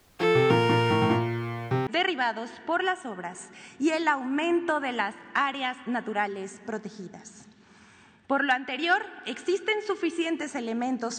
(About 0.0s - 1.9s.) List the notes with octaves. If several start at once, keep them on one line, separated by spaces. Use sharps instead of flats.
F3 A4
C3
A#2 A#4
A#2
A2
A2
A#2
C3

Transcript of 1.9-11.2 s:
derribados por las obras y el aumento de las áreas naturales protegidas. Por lo anterior, existen suficientes elementos